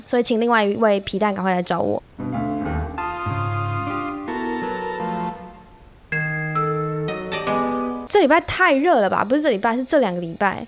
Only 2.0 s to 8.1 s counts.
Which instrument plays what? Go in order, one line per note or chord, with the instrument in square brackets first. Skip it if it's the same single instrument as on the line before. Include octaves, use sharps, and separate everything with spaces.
[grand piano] G2 B2
D2 F5
D#1 A1 D#2
[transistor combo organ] F4 C6 D#6 [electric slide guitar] A5
[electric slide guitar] G#2 C#3
D4 G4
[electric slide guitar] B3 E4 F#4 [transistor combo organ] A4 A#4
[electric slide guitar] F#3 B4
[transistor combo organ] F3 A3
[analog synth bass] D#3 [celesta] G#6 C7 E7
[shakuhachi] A4 [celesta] E6
[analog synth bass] F#3 [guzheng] D#5
[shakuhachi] G4 [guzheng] D5 D#5 A5
[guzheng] G#3 [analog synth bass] B3 [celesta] D6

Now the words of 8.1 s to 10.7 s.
这礼拜太热了吧？不是这礼拜，是这两个礼拜。